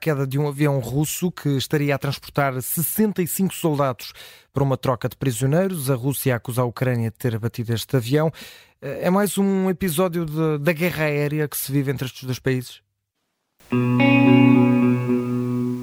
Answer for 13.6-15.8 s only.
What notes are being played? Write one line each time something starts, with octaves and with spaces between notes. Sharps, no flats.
B2
C#4
B2
B2
B2
B2